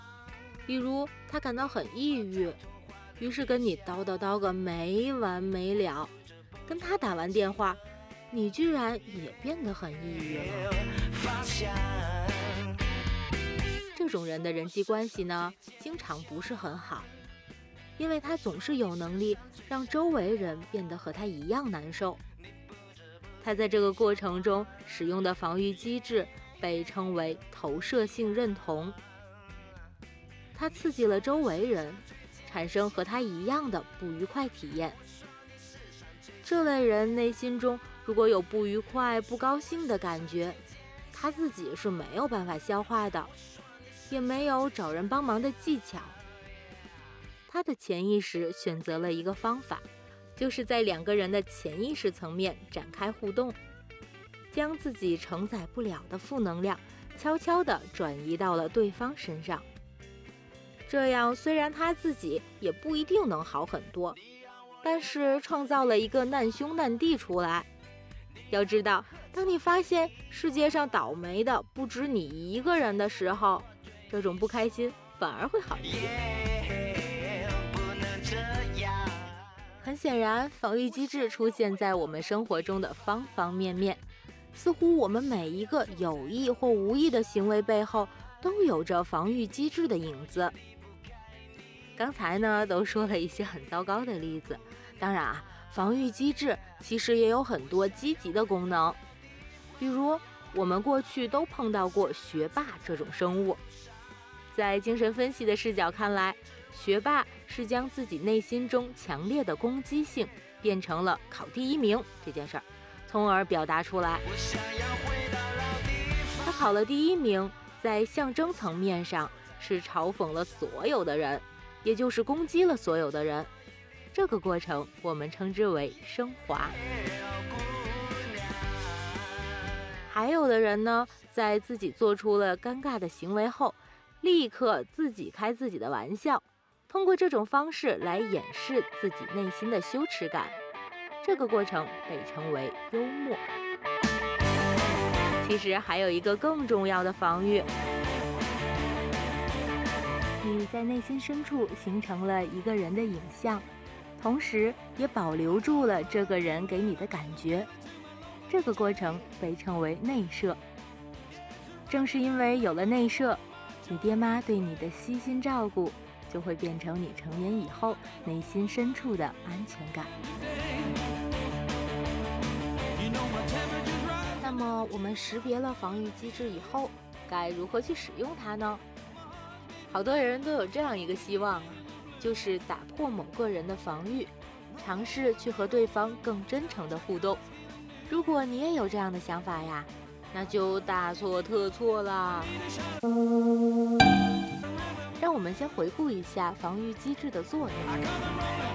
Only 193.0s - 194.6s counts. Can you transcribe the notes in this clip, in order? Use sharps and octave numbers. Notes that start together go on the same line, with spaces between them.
A#3
G3 C#4 G5 G7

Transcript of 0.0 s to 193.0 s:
比如他感到很抑郁，于是跟你叨叨叨个没完没了。跟他打完电话，你居然也变得很抑郁了。这种人的人际关系呢，经常不是很好。因为他总是有能力让周围人变得和他一样难受，他在这个过程中使用的防御机制被称为投射性认同。他刺激了周围人，产生和他一样的不愉快体验。这类人内心中如果有不愉快、不高兴的感觉，他自己是没有办法消化的，也没有找人帮忙的技巧。他的潜意识选择了一个方法，就是在两个人的潜意识层面展开互动，将自己承载不了的负能量悄悄地转移到了对方身上。这样虽然他自己也不一定能好很多，但是创造了一个难兄难弟出来。要知道，当你发现世界上倒霉的不止你一个人的时候，这种不开心反而会好一些。很显然，防御机制出现在我们生活中的方方面面，似乎我们每一个有意或无意的行为背后都有着防御机制的影子。刚才呢，都说了一些很糟糕的例子，当然啊，防御机制其实也有很多积极的功能，比如我们过去都碰到过学霸这种生物，在精神分析的视角看来。学霸是将自己内心中强烈的攻击性变成了考第一名这件事儿，从而表达出来。他考了第一名，在象征层面上是嘲讽了所有的人，也就是攻击了所有的人。这个过程我们称之为升华。还有的人呢，在自己做出了尴尬的行为后，立刻自己开自己的玩笑。通过这种方式来掩饰自己内心的羞耻感，这个过程被称为幽默。其实还有一个更重要的防御，你在内心深处形成了一个人的影像，同时也保留住了这个人给你的感觉，这个过程被称为内射。正是因为有了内射，你爹妈对你的悉心照顾。就会变成你成年以后内心深处的安全感。那么，我们识别了防御机制以后，该如何去使用它呢？好多人都有这样一个希望啊，就是打破某个人的防御，尝试去和对方更真诚的互动。如果你也有这样的想法呀，那就大错特错啦！